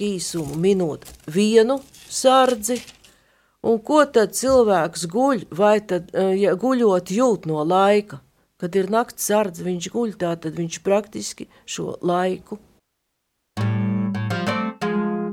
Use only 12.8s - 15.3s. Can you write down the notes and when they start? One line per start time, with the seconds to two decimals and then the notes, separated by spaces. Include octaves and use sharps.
13.57 A2 G3
14.15 A2
14.30 F3 G3
14.47 A3 C4 D5
14.81 F3 G#3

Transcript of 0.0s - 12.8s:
īsumu, minot vienu sardzi, un ko tad cilvēks guļ, vai tad, eh, ja guļot jūt no laika, kad ir nakts sardze, viņš guļ tā, tad viņš praktiski šo laiku